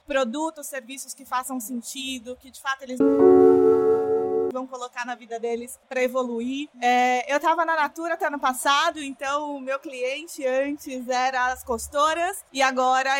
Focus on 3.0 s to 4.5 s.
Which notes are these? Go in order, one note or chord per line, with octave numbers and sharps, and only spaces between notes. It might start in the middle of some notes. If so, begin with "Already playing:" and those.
Already playing: C#4 A4
F#4